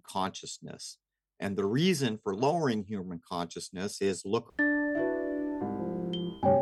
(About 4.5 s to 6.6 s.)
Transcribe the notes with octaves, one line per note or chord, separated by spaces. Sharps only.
D4 A6
E4 F#4 B4
C2 G#2
F3
G7
D2 G2 C3 C#5 G5 G#5